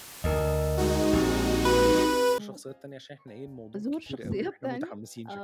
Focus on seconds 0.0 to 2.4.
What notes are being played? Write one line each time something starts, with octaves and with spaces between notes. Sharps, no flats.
D2 A#4 D#5
G#3 D#4 F#4
A#1 C4 G4
B4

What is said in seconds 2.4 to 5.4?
إنه شخصيات تانية عشان إحنا إيه الموضوع ظهور شخصيات تانية متحمسين شكلنا.